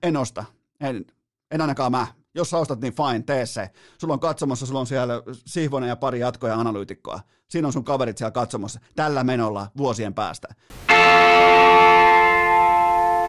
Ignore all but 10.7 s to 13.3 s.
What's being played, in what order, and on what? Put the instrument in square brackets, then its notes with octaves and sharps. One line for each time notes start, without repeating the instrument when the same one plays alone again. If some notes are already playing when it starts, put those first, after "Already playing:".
[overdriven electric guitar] F4 A4